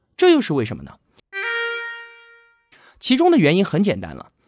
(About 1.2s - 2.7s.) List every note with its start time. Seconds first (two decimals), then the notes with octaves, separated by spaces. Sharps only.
1.34 G4
1.43 A#4